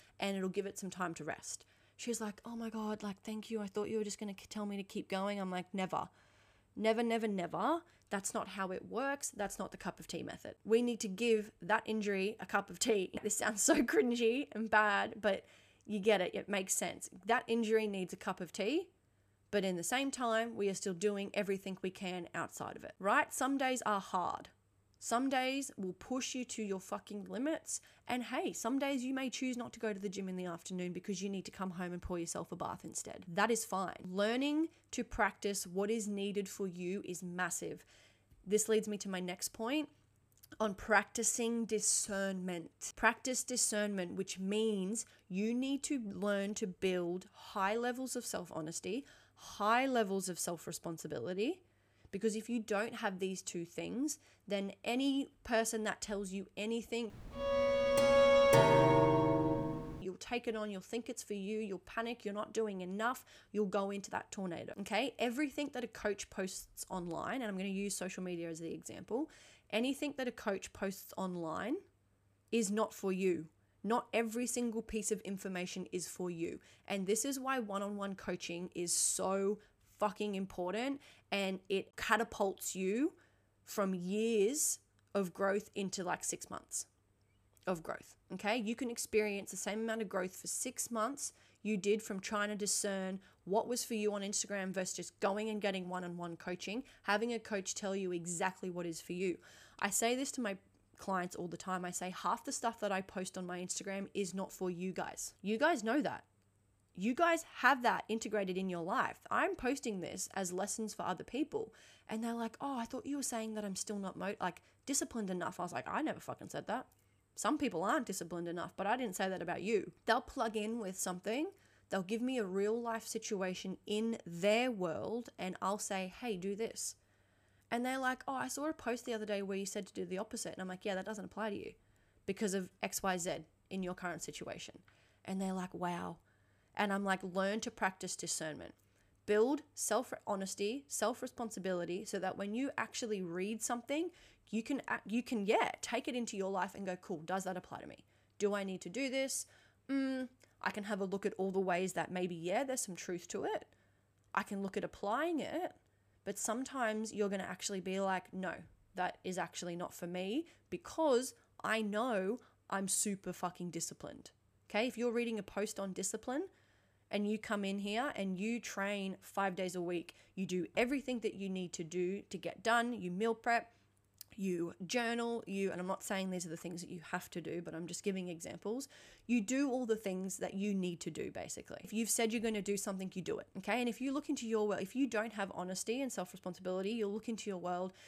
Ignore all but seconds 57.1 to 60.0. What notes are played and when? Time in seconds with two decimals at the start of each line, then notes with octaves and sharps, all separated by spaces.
57.35 B3 C#5
57.97 C#4
58.53 A2 C3 D#3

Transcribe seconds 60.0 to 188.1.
you'll take it on, you'll think it's for you, you'll panic, you're not doing enough, you'll go into that tornado. Okay. Everything that a coach posts online, and I'm going to use social media as the example, anything that a coach posts online is not for you. Not every single piece of information is for you. And this is why one on one coaching is so fucking important and it catapults you from years of growth into like six months of growth. Okay. You can experience the same amount of growth for six months you did from trying to discern what was for you on Instagram versus just going and getting one on one coaching, having a coach tell you exactly what is for you. I say this to my clients all the time. I say half the stuff that I post on my Instagram is not for you guys. You guys know that you guys have that integrated in your life. I'm posting this as lessons for other people. And they're like, oh, I thought you were saying that I'm still not mo- like disciplined enough. I was like, I never fucking said that. Some people aren't disciplined enough, but I didn't say that about you. They'll plug in with something, they'll give me a real life situation in their world, and I'll say, hey, do this. And they're like, oh, I saw a post the other day where you said to do the opposite. And I'm like, yeah, that doesn't apply to you because of XYZ in your current situation. And they're like, wow and I'm like, learn to practice discernment. Build self honesty, self responsibility, so that when you actually read something, you can you can yeah take it into your life and go, cool. Does that apply to me? Do I need to do this? Mm, I can have a look at all the ways that maybe yeah, there's some truth to it. I can look at applying it, but sometimes you're going to actually be like, no, that is actually not for me because I know I'm super fucking disciplined. Okay, if you're reading a post on discipline, and you come in here and you train five days a week. You do everything that you need to do to get done. You meal prep, you journal, you, and I'm not saying these are the things that you have to do, but I'm just giving examples. You do all the things that you need to do, basically. If you've said you're going to do something, you do it. Okay. And if you look into your world, if you don't have honesty and self responsibility, you'll look into your world,